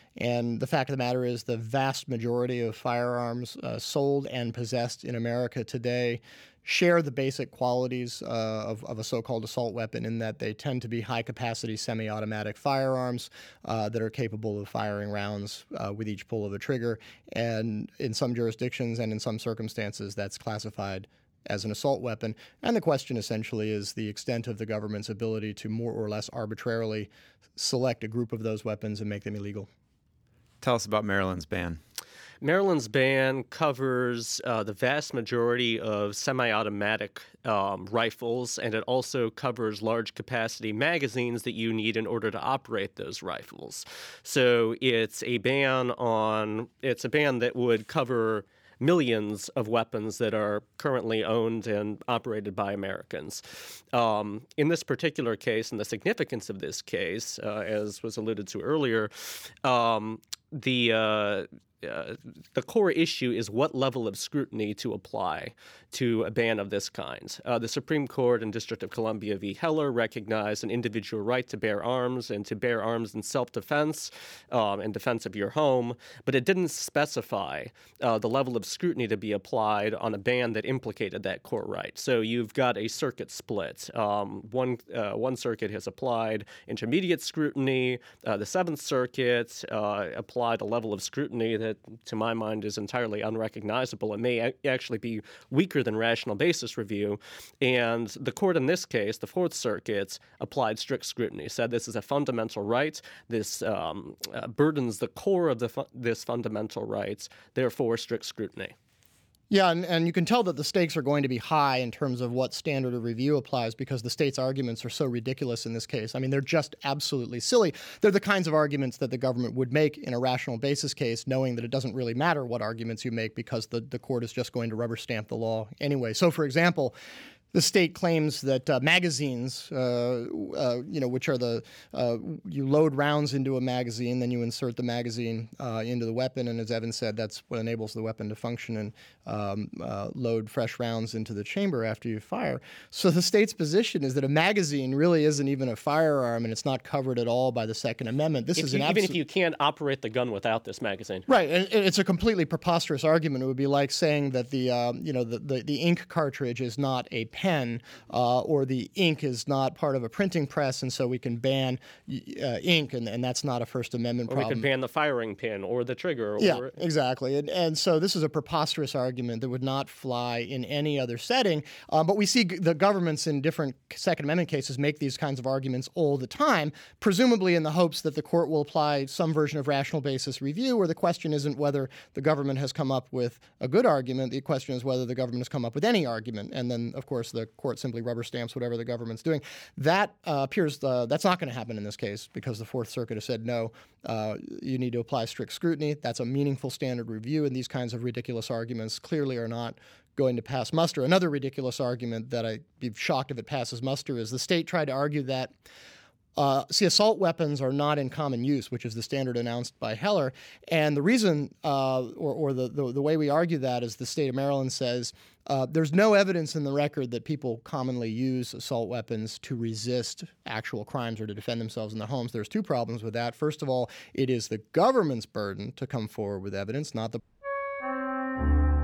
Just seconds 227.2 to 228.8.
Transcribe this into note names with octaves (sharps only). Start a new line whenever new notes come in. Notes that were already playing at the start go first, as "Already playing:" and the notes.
C#5
C4
D2